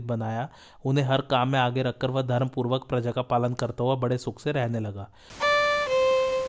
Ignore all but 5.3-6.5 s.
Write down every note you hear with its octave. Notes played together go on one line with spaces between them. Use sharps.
D5
C5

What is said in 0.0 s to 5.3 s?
बनाया। उन्हें हर काम में आगे रखकर वह धर्म पूर्वक प्रजा का पालन करता हुआ बड़े सुख से रहने लगा।